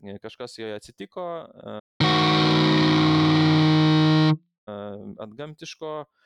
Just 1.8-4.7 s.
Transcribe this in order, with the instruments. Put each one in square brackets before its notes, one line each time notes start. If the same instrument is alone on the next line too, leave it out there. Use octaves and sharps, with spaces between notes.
[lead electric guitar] D#3 F#4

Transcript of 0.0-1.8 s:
kažkas joje atsitiko,